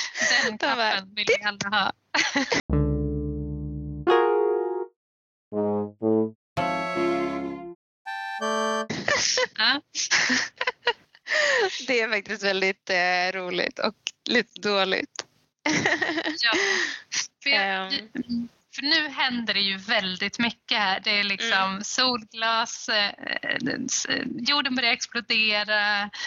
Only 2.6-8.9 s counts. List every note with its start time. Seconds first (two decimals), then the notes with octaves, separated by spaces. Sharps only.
2.70 C#2 D3
4.07 F4 F#4 G#4 A#4
5.53 G#2
6.02 A2
6.57 G#1 F3 C#5 E5
6.95 C#2 F4
8.06 G5 A5
8.41 A3 D5 G6